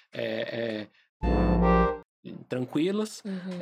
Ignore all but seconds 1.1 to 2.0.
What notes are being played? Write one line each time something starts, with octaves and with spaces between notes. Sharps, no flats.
A#1 G#2 D3 F3 F#3 B3 A5
D4 G4 A#4 C5